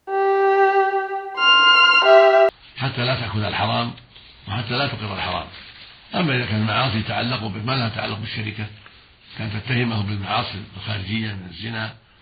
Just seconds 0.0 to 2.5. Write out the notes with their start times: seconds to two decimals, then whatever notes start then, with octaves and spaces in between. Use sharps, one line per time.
0.10 G4
1.38 C6 F6
2.05 G4 E5